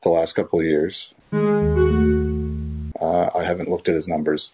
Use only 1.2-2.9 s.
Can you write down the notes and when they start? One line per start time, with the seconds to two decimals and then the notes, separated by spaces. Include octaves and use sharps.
1.32 D#3 G#3
1.62 D#2
1.76 F#4
1.90 A3